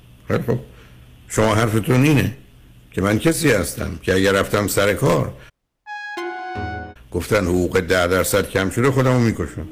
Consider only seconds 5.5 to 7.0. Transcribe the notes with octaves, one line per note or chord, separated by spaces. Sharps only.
G#5
F4 F#5 C6 C7
E2 G#2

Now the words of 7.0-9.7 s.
گفتن حقوق ده درصد کم شده خودمو می‌کشم.